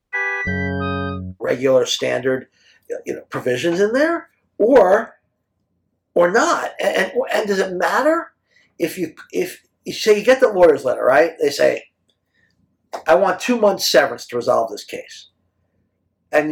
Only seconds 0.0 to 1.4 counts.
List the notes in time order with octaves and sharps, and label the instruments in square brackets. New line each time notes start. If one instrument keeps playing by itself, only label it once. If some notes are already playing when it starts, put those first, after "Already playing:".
[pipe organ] G4 B4 G#5 [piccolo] B6
[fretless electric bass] F#2 [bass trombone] C#3 [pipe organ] G6
[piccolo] D#6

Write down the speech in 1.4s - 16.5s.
regular standard, you know, provisions in there, or or not? And, and, and does it matter if you if say you get the lawyer's letter, right? They say, I want two months severance to resolve this case. And